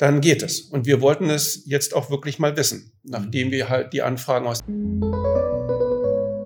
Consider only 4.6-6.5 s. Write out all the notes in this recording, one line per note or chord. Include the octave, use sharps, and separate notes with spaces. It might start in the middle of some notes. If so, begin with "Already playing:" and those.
Already playing: A1
G#3
F2
G#1 A4
B4
G#1
C#5
B3 D5
B1
B3 B4
B4
A1
B4
G#2 C#5